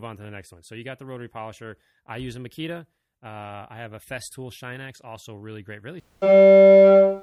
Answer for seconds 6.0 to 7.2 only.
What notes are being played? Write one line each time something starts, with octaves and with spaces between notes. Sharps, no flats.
G3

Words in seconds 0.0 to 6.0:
on to the next one. So you got the rotary polisher. I use a Makita. Uh, I have a Festool Shinex, also really great, really